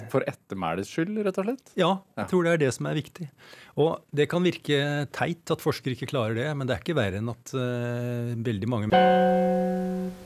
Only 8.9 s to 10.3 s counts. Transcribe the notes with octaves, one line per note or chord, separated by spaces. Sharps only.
F#3 C5 F#5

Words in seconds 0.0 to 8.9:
For ettermælets skyld, rett og slett? Ja, jeg tror det er det som er viktig. Og det kan virke teit at forskere ikke klarer det, men det er ikke verre enn at veldig mange